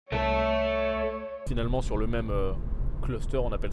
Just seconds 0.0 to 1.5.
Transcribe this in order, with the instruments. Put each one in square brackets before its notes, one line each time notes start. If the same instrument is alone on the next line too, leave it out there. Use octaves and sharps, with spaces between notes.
[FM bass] C2 [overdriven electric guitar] A3 A4 [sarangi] C#5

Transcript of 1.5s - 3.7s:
finalement sur le même cluster, on appelle